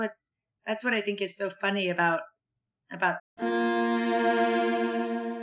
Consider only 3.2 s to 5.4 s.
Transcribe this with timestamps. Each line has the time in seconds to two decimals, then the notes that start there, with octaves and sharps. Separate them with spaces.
3.40 A#3 F4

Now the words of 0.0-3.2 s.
what's that's what I think is so funny about about